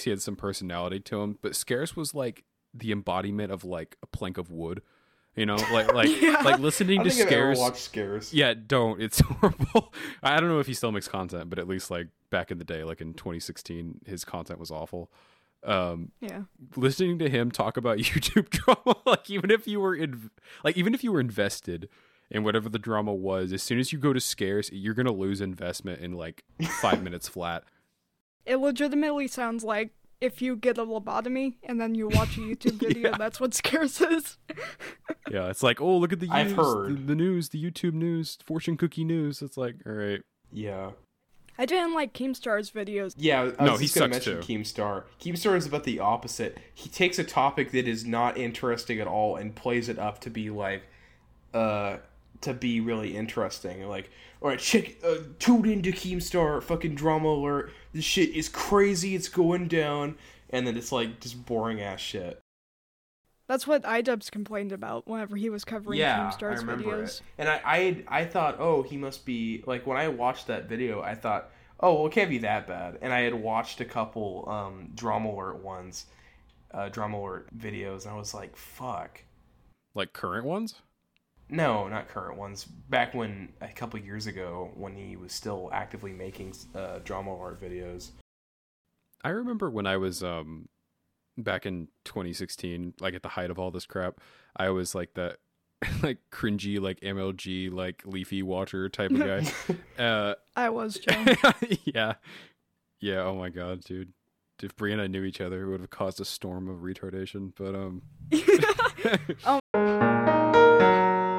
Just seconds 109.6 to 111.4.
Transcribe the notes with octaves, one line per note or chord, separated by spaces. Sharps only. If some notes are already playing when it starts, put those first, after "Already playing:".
G#3
A#2
D#4
A#4
F#3